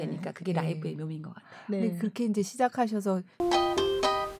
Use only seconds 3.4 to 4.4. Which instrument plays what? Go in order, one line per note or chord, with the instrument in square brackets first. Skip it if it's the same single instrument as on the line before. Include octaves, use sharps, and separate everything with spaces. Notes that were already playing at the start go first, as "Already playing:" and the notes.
Already playing: [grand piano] F4
[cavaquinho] D#5 G5 B5
[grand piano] G4 [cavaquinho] C5
[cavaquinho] D#5 G5 B5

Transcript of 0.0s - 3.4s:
되니까 그게 네. 라이브의 묘미인 것 같아요. 네. 네. 그렇게 이제 시작하셔서